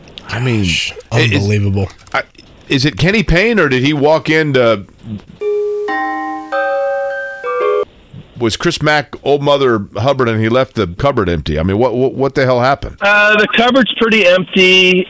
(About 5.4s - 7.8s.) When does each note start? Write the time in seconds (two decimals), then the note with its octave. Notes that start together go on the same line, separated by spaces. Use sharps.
5.41 G#4
5.88 D#4 G5 C6 A#6
6.52 C#5 G5 D#6 E6 G6
7.10 G6
7.44 B4 D6
7.60 F#4 G#4 D5 C#6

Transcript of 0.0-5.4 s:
I mean, unbelievable. Is, I, is it Kenny Payne or did he walk into?